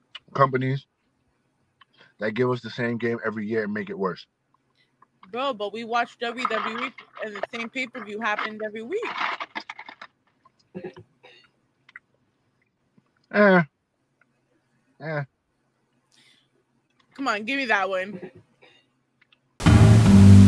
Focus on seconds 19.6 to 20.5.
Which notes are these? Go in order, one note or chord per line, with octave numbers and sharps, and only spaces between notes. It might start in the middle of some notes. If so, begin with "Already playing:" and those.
D#2 A2
G1